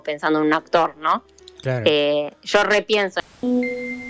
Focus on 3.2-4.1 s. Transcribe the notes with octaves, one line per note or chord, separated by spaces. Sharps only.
B3
C7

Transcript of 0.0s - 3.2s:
pensando en un actor, ¿no? Claro. Eh, yo repienso